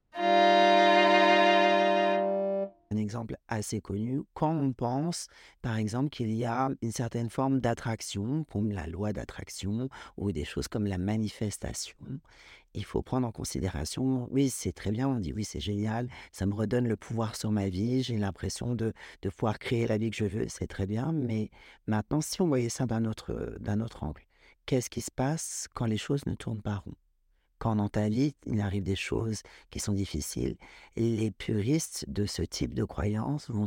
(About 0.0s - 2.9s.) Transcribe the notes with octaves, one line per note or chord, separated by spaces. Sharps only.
G3 D#4 F4